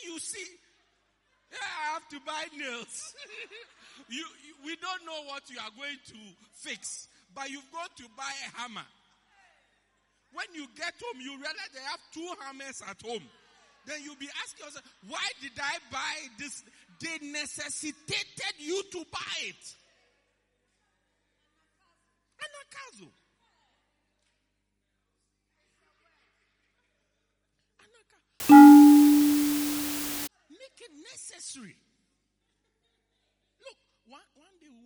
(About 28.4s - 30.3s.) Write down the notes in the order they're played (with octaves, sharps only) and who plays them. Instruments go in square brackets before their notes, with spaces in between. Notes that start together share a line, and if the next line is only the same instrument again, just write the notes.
[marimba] D4 G#5